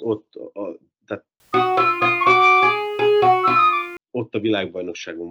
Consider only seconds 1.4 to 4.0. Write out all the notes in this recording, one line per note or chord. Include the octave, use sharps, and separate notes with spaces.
F#4 D#6
F4 E6
F4 D#6
C#6
F#4 D6
G#4
G#4
F#4
F4 E6
D#6
D6